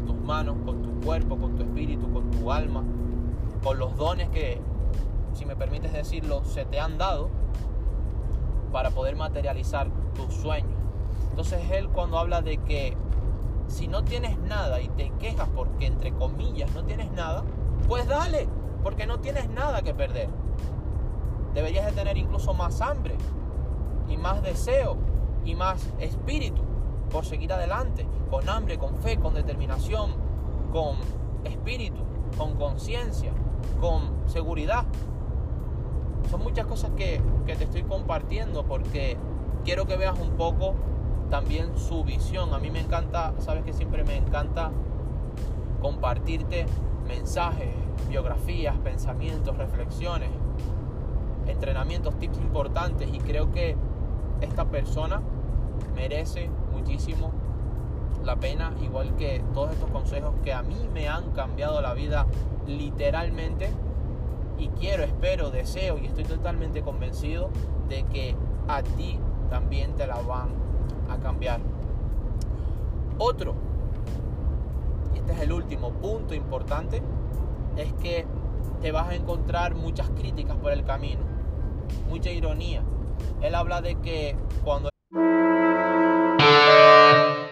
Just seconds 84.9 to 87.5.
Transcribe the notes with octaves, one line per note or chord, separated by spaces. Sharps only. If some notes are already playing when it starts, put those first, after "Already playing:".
F2 F#3 E4
D3 A4
D4 C5 D#5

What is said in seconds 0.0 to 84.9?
tus manos, con tu cuerpo, con tu espíritu, con tu alma, con los dones que, si me permites decirlo, se te han dado para poder materializar tus sueños. Entonces él cuando habla de que si no tienes nada y te quejas porque entre comillas no tienes nada, pues dale, porque no tienes nada que perder. Deberías de tener incluso más hambre y más deseo y más espíritu por seguir adelante, con hambre, con fe, con determinación, con espíritu, con conciencia, con seguridad. Son muchas cosas que, que te estoy compartiendo porque quiero que veas un poco también su visión. A mí me encanta, sabes que siempre me encanta compartirte mensajes, biografías, pensamientos, reflexiones, entrenamientos, tips importantes y creo que esta persona merece muchísimo la pena, igual que todos estos consejos que a mí me han cambiado la vida literalmente y quiero, espero, deseo y estoy totalmente convencido de que a ti también te la van a cambiar. Otro, y este es el último punto importante, es que te vas a encontrar muchas críticas por el camino, mucha ironía. Él habla de que cuando